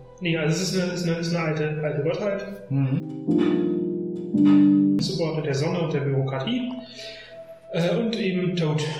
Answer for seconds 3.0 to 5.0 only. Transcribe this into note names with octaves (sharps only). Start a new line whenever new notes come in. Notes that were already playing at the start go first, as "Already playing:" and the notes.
Already playing: C3 D#3 C4
G2 F3 A#3 D#4
G2 D3 G3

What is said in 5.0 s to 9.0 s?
zugeordnet der Sonne und der Bürokratie. Äh, und eben tot.